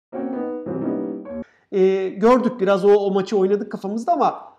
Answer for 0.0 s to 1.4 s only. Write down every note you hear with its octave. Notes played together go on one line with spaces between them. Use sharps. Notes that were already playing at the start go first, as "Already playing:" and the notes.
A#3 C4 C#4 F#4 C#5 G5
B3 D#4
G#2 C3 E3 F#3 G3 C4
G3 A#3 B3 C#4 D#4 E4
D#2 C#5